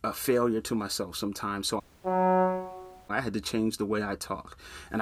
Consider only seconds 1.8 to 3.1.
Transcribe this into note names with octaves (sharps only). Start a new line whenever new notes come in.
F#3